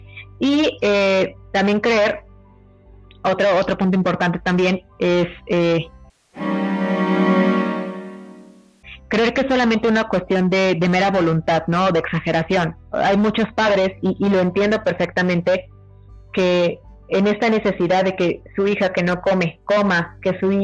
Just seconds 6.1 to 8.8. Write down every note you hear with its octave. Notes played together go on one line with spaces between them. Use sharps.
F#3 G3 A#3 C#4 D#4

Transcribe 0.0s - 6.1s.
Y eh, también creer, otro, otro punto importante también es eh,